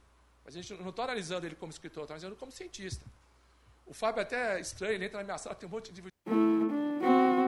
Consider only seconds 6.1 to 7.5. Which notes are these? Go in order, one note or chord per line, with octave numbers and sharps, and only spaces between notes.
A3 E4
D4
C4 F#4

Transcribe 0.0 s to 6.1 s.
Mas a gente não está analisando ele como escritor, está analisando como cientista. O Fábio é até estranho, ele entra na minha sala, tem um monte de livro